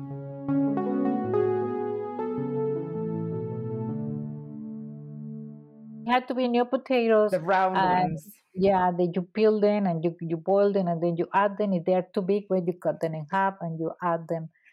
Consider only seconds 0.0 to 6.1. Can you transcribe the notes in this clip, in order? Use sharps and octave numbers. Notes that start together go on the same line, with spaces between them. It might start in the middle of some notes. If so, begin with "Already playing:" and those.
Already playing: C#3 C#4
C#3
C#3
D3 C#4
G#3
F#4
B3
A3 F#4
A2
G#4
A2
B3
B3
B3
F#3 A4
C#3
C#3
E3
A2
A2
B2
B2
A3
D3
D3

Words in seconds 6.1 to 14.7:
had to be new potatoes the round ones yeah then you peel them and you, you boil them and then you add them if they're too big when you cut them in half and you add them